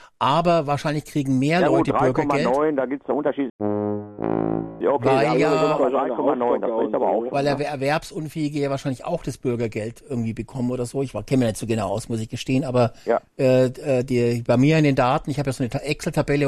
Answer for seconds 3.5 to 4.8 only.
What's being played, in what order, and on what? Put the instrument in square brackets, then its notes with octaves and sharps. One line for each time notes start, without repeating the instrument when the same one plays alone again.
[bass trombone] G#2
A1